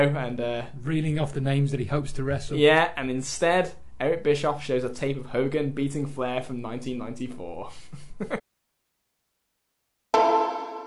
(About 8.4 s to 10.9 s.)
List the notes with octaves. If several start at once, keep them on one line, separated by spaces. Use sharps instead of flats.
E4 F4 A4